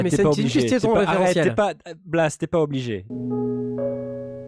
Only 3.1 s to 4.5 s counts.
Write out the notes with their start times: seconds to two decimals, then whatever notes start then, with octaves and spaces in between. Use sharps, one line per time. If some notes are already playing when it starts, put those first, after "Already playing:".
Already playing: B2 A3 G#4
3.30 G#4
3.78 C#5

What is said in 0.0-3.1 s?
mais c'est pas une question T'es pas- référentielle. arrête, t'es pas, Blas, t'es pas obligé.